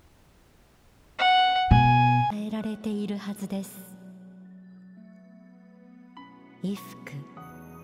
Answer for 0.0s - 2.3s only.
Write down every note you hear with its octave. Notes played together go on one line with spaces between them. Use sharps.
F#5
B2 G#5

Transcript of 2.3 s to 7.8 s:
えられているはずです。衣服